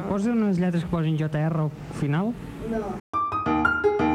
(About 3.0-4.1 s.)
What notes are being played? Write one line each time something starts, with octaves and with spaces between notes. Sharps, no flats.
D6
D#6
D#2
F6
G#4
D#2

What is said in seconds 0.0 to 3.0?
posa unes lletres que posin JR al final, No.